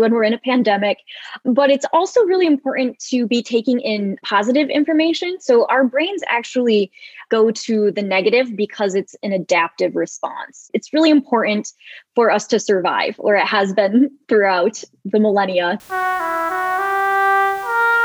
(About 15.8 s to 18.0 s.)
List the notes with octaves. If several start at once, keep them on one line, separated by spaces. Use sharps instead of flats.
F#4
E4
F#4
G4
A#4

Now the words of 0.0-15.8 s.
when we're in a pandemic. But it's also really important to be taking in positive information. So our brains actually go to the negative because it's an adaptive response. It's really important for us to survive, or it has been throughout the millennia